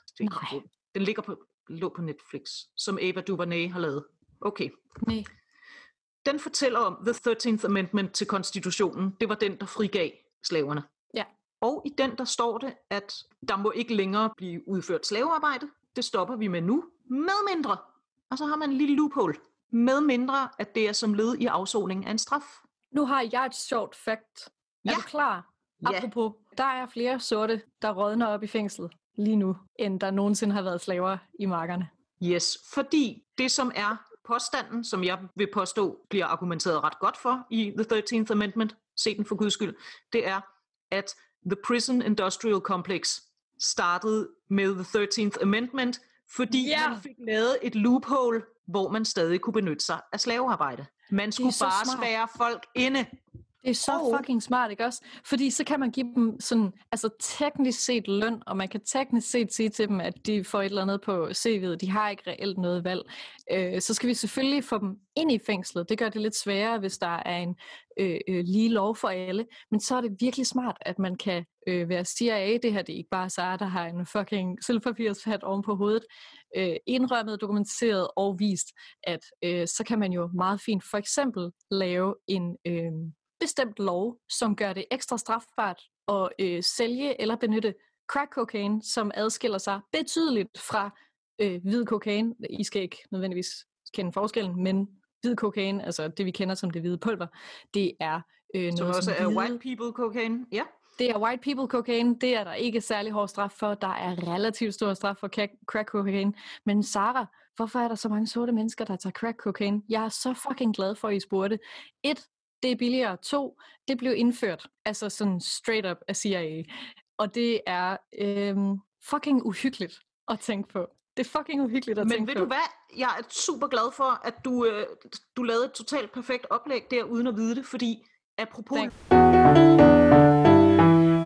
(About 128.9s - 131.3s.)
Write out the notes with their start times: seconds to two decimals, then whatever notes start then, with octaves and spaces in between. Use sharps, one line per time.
129.11 E2 F#4
129.33 F#4
129.45 D3
129.55 E4
129.79 E2 D4
130.11 D3
130.45 G2 E4
130.79 E3